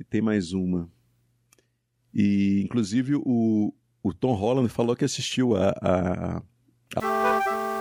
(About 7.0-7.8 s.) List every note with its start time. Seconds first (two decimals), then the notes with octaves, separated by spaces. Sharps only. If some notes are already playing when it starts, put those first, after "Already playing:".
7.01 A3 G4 E5
7.24 B4
7.40 G5
7.46 G4 E5
7.50 A3